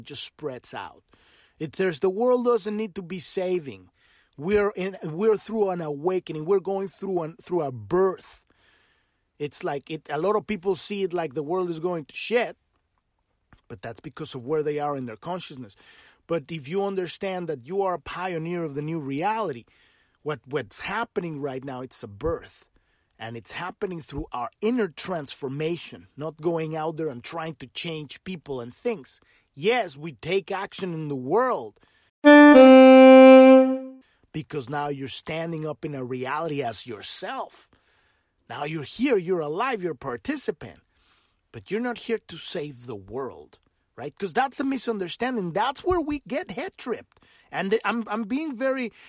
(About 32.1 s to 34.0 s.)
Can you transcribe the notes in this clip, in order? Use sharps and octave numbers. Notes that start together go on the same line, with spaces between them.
D4
C4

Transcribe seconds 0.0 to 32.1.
It just spreads out. It there's the world doesn't need to be saving. We're in we're through an awakening. We're going through an through a birth. It's like it a lot of people see it like the world is going to shit but that's because of where they are in their consciousness. But if you understand that you are a pioneer of the new reality, what what's happening right now it's a birth and it's happening through our inner transformation, not going out there and trying to change people and things. Yes, we take action in the world